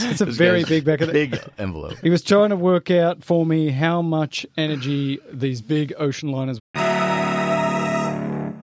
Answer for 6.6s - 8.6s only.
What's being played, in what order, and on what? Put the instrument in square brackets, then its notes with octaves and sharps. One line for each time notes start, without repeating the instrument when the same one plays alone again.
[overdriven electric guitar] D2 F#3 [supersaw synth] E5 A#5 D#6